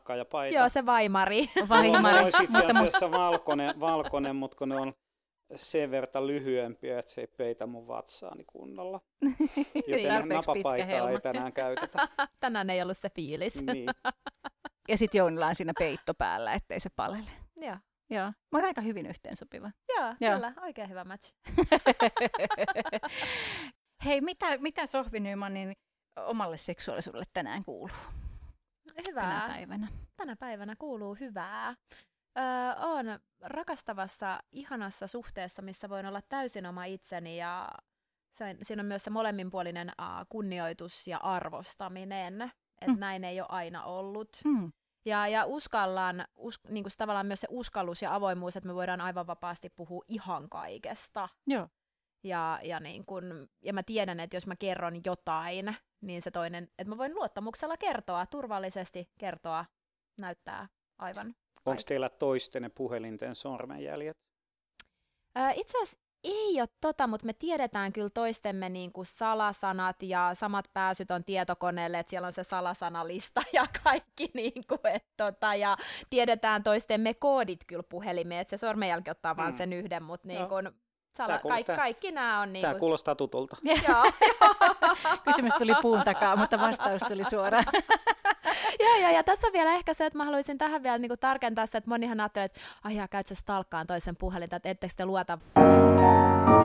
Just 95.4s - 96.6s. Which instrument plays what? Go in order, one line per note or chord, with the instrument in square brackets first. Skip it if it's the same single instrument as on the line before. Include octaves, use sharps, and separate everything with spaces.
[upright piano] G1 F#2 F#3 A#3 D#5 G5
A#5
F#5 A5
A2 A3 D#4 A#5 D6